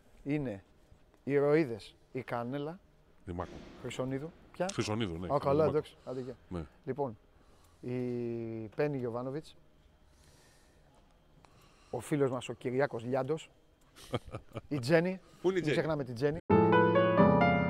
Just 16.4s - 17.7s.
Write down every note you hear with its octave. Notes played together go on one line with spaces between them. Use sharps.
A2 F3 G#3 A4
B4
C#5
F2 C#3 G#3 B3 D5
F5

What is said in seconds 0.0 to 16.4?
είναι οι ηρωίδες η Κάνελα Δημάκο. Χρυσονίδου. Ποια; Χρυσονίδου, ναι. Α, καλά, Δημάκο. εντάξει. Άντε, γεια. Ναι. Λοιπόν, η Πέννη Γιωβάνοβιτς, ο φίλος μας ο Κυριάκος Λιάντος, η Τζέννη, Πού είναι η μην Τζέννη; ξεχνάμε την Τζέννη.